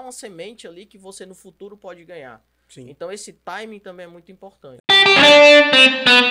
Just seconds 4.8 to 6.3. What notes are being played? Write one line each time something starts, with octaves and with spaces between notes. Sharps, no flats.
G4
G4
C#4
D4
C4
B3